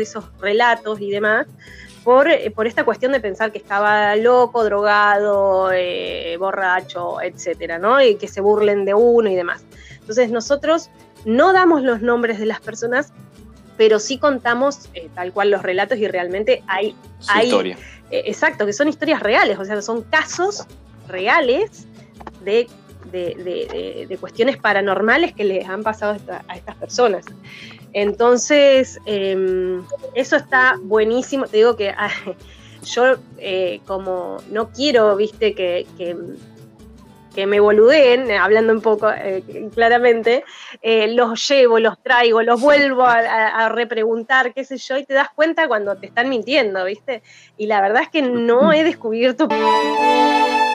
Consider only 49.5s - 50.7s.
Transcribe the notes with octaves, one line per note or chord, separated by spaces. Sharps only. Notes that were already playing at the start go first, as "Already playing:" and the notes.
Already playing: A3 D4 A4
B5
B3 D4 A4 A5